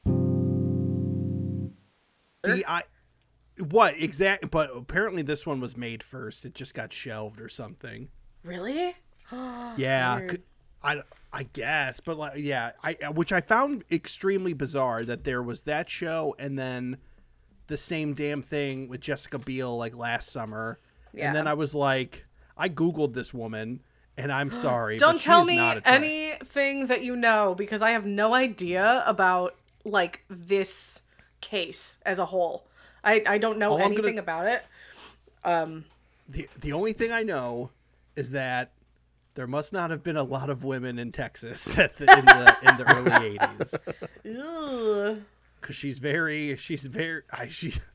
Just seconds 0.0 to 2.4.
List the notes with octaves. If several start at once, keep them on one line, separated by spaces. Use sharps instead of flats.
G2 C3 F3